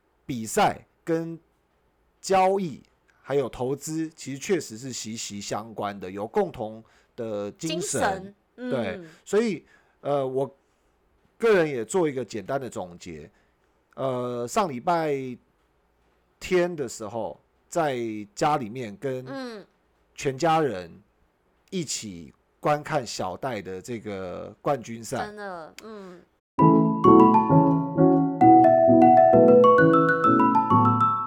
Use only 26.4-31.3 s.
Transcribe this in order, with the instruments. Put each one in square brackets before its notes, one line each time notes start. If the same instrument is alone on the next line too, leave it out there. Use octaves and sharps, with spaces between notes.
[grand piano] C#3 E3 A3 [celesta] B5
[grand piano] B2 F#3 A3 E4 [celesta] C#6
[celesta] B5
A5
[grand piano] C#3 E3 C#4 E4
E3 C#4 F#4
[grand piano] B2 B3 E4 [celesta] F#5
[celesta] E5
[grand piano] B2 B3 E4
[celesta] F#5
E5
[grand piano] B2 F#3 A3 E4 [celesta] B4
[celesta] B4
C#6
[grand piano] C#3 E3 C#4 E4 [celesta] F#6
[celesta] E6
F#6
[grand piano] B2 A3 C#4 E4 [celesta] E6
[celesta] B5
A5
[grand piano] A2 F#3 B3 F#4 [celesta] C#6
[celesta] E6
E6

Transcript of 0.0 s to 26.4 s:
比赛跟交易还有投资，其实确实是息息相关的，有共同的精神。神，嗯对，所以呃，我个人也做一个简单的总结。呃，上礼拜天的时候，在家里面跟嗯，全家人一起观看小戴的这个冠军赛真，的，嗯，